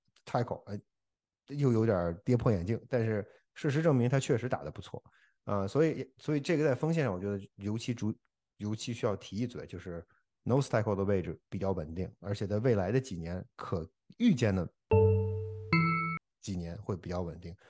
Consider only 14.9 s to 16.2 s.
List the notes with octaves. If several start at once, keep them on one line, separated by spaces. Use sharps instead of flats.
G2 A4
E3 E6 C7 C#7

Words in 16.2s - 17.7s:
几年会比较稳定。